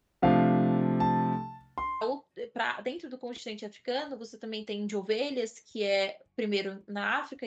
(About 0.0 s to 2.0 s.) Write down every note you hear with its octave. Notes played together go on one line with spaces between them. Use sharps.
C3 F3 A3 D4 F5
A5
C6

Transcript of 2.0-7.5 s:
para dentro do continente africano, você também tem de ovelhas, que é primeiro na África